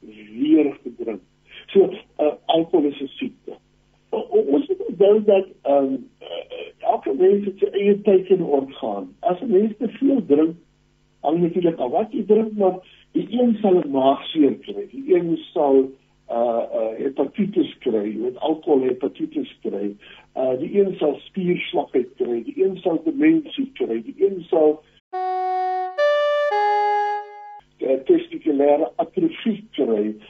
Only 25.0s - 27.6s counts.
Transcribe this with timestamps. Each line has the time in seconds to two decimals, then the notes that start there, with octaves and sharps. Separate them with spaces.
25.13 F#4
25.98 D5
26.51 G#4